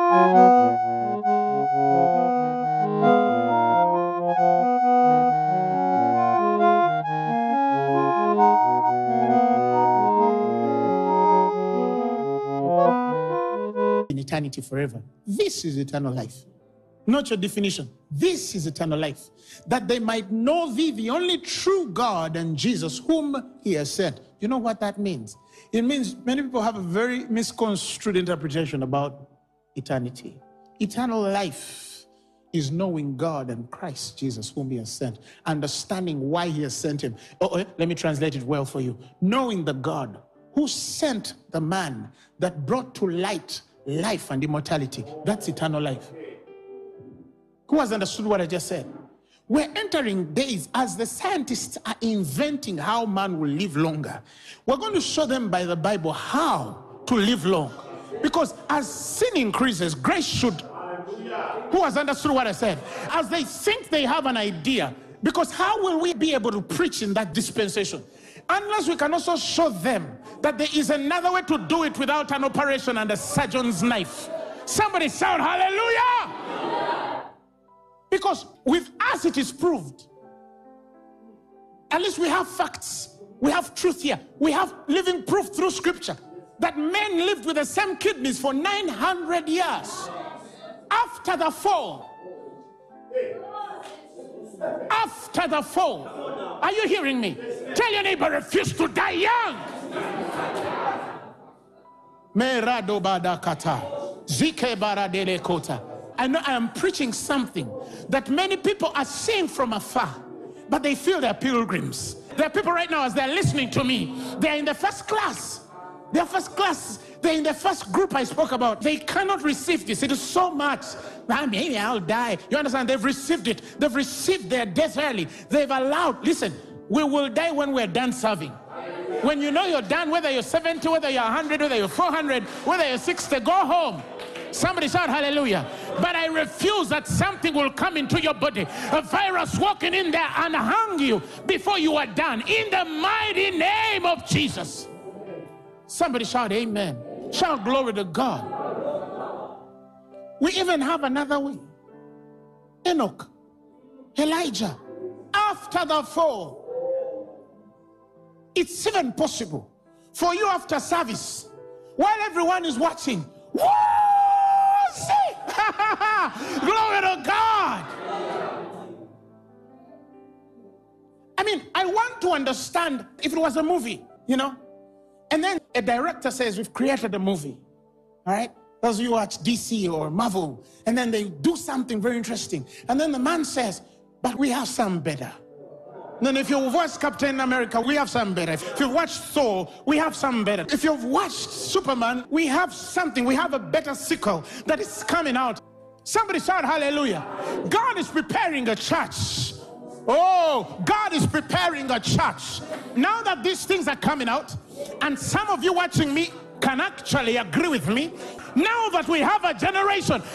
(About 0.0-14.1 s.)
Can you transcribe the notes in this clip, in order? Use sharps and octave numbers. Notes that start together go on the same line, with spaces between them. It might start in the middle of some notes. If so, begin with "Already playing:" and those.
Already playing: F4
F#3 G#5
B3 F#5
A#2
A#2
G#3
G#3 F#5
C#3
C#3
F3
B3
D#3
D#3
G#3
B3 F5
A#2
D#4
F3
F4
F3
G#5
F3 F#5
B3
B3
D#3
D#3
F#3
C#4
A#2
F4
G#3
F4 F5
D#3
D#3 G#5
A#3
C#4
C#3
F4
G#3
D#4 F#5
B2
B2 F#5
A#3
G#5
B3 F#5
B2
D#4
G#3
A#3 G#4
A#2
C#4
F#3
D#4
F#3
F#3
B3
A#3
C#3
C#3
F3
C#5
B3 B4
D#3
F4
G#3
G#3 B4